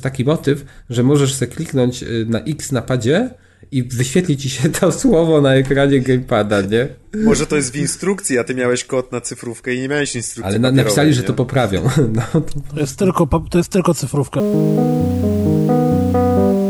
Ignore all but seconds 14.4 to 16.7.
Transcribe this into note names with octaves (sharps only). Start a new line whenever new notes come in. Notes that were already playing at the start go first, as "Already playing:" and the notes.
Already playing: G#3
D#3
B3
F#2
G#3
D#3
B3
F#2
B3
G3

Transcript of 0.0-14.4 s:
taki motyw, że możesz sobie kliknąć y, na X na padzie i wyświetli ci się to słowo na ekranie gamepada, nie? Może to jest w instrukcji, a ty miałeś kod na cyfrówkę i nie miałeś instrukcji Ale na, napisali, że nie? to poprawią. No, to, To jest tylko, to jest tylko cyfrówka.